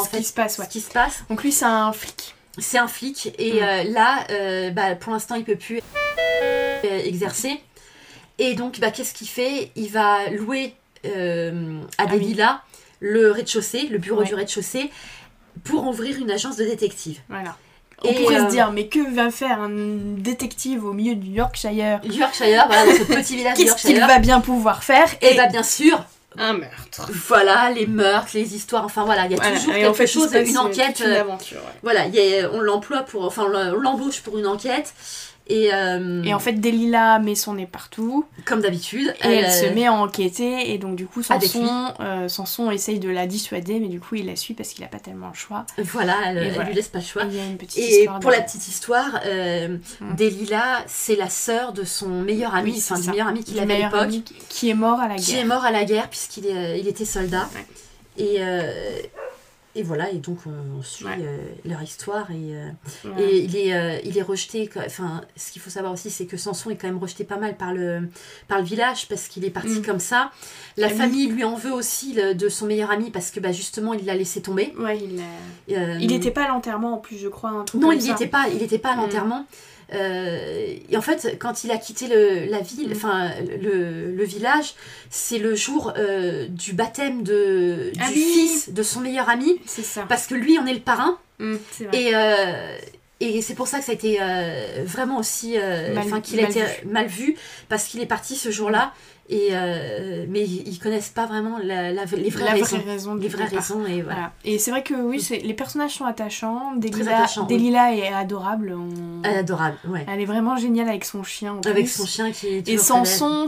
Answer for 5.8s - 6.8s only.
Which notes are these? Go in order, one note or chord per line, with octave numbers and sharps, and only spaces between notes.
D5
B4 E5
C#4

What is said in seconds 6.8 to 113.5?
euh, exercer et donc bah, qu'est-ce qu'il fait? Il va louer à Ah des villas le rez-de-chaussée le bureau Ouais. du rez-de-chaussée pour ouvrir une agence de détective Voilà. On Et, pourrait euh, se dire, mais que va faire un détective au milieu du Yorkshire Yorkshire voilà dans ce petit village Qu'est-ce qu'il va bien pouvoir faire et bah bien sûr un meurtre. voilà les meurtres les histoires enfin voilà il y a Voilà. toujours Et quelque en fait, chose une euh, enquête une euh, aventure, ouais. voilà il y a- on l'emploie pour enfin on l'embauche pour une enquête et, euh, Et en fait, Delilah met son nez partout. comme d'habitude Et elle euh, se met à enquêter, et donc du coup, lui. Samson, euh, Samson essaye de la dissuader, mais du coup, il la suit parce qu'il a pas tellement le choix. Voilà, elle, elle voilà. lui laisse pas le choix. Et il y a une petite Et histoire. pour de- la petite histoire, euh, Mm. Delilah, c'est la sœur de son meilleur ami, Oui, enfin du meilleur ami qu'il avait à l'époque, qui est mort à la qui guerre. est mort à la guerre puisqu'il euh, il était soldat. Ouais. Et, euh, et voilà, et donc on, on suit Ouais. euh, leur histoire et, euh, et il est, euh, il est rejeté. Enfin, ce qu'il faut savoir aussi, c'est que Samson est quand même rejeté pas mal par le, par le village parce qu'il est parti Mm. comme ça. La oui. famille lui en veut aussi le- de son meilleur ami parce que bah, justement il l'a laissé tomber. Ouais, il, a- Euh, il était pas à l'enterrement en plus, je crois, un truc Non, comme il n'était pas, il était pas à Mm. l'enterrement. Euh, et en fait, quand il a quitté le, la ville, enfin le, le village, c'est le jour euh, du baptême de, du Ah fils de son meilleur ami, C'est ça. parce que lui, on est le parrain, Mm, c'est vrai. et, euh, et c'est pour ça que ça a été vraiment aussi, enfin qu'il a été mal vu, parce qu'il est parti ce jour-là, et euh, mais ils connaissent pas vraiment la, la- les vraies la raisons, vraie raison du les vraies départ. raisons, et voilà. Voilà. Et c'est vrai que oui, c'est les personnages sont attachants. Delilah, attachants, oui. Delilah est adorable. on- Elle est adorable, ouais. Elle est vraiment géniale avec son chien. en Avec plus. son chien qui est Et. Samson,